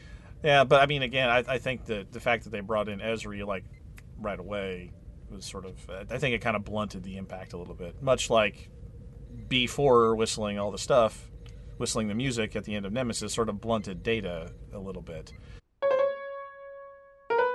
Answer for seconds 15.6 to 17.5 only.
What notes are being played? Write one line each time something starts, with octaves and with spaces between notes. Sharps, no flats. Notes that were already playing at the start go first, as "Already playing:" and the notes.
C#5
C5
C#5
A#4
B4